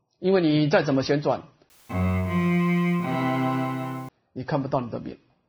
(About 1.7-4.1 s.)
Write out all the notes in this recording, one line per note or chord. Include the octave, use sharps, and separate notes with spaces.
F#2
F3
C3 E3